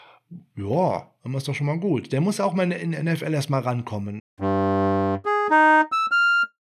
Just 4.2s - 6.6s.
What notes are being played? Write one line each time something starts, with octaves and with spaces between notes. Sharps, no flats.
G2
G#4
D#4
E6
F6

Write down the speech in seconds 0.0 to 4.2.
Ja, dann ist doch schon mal gut. Der muss auch mal in der NFL erstmal rankommen.